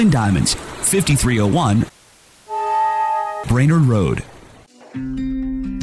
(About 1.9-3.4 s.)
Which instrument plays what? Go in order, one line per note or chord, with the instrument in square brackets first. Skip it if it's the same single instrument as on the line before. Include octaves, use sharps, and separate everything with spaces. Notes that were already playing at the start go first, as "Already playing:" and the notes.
[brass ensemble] G#4 D#5 [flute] A5